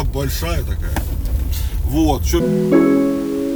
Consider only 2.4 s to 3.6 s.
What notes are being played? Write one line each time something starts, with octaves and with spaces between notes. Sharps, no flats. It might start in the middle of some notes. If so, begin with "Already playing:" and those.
Already playing: E3 G#3 B3 F#4 B4
C#4 E4 G#4 C#5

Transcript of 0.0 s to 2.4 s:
большая такая. Вот, что